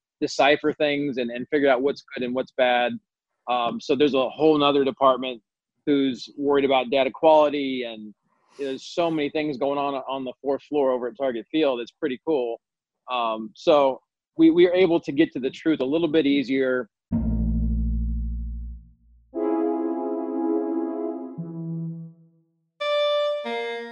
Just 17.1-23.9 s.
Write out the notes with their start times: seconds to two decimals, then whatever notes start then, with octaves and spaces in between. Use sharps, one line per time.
17.12 A#1 E3 A3 A#3
19.33 C4 C#4 E4 F4 G#4
21.37 E3
22.81 D5
23.45 A#3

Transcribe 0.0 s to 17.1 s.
decipher things and, and figure out what's good and what's bad. Um, so there's a whole nother department who's worried about data quality and there's so many things going on on the fourth floor over at Target Field. It's pretty cool. Um, so we, we are able to get to the truth a little bit easier.